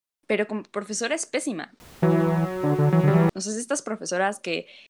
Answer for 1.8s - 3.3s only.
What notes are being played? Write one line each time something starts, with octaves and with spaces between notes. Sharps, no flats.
E3 F#3
D3
D3
E3 F#3
D3
G3
E3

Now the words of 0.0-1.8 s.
pero como profesora es pésima.